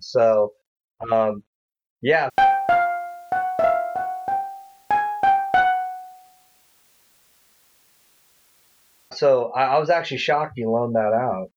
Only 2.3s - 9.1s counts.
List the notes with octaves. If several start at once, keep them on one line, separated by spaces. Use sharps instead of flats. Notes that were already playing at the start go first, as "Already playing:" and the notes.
G5
F5
F#5
E5
F5
F#5
G5
G#5
G5
F#5